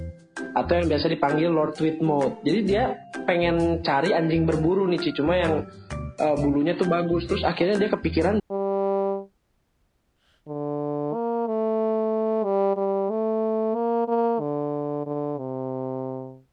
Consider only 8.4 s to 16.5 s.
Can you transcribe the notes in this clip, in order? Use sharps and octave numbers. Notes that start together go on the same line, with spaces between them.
G3
D3
A#3
A3
G3
G3
A3
A#3
A#3
D3
D3
C3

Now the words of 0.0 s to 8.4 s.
atau yang biasa dipanggil Lord Tweedmouth. Jadi dia pengen cari anjing berburu nih, Ci. Cuma yang eh, bulunya tuh bagus. Terus akhirnya dia kepikiran